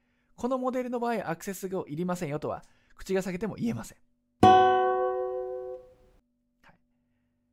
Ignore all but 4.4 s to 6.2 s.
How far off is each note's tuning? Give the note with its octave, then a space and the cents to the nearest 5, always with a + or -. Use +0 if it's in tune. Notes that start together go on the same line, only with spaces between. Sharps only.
F#4 +15 B4 +40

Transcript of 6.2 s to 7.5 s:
はい、